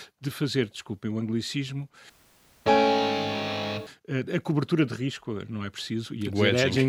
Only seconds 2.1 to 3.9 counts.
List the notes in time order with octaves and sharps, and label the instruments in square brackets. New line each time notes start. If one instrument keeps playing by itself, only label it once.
[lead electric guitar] G#2 G5 [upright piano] A3 [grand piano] C#4 G#5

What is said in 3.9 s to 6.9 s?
uh, a cobertura de risco, não é preciso, e a,